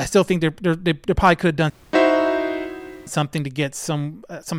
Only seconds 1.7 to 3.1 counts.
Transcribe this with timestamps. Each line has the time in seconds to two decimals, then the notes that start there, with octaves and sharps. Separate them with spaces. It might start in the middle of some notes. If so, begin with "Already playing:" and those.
1.93 D#4 E4 F#4 C5 E5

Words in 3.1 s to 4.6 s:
something to get some uh, some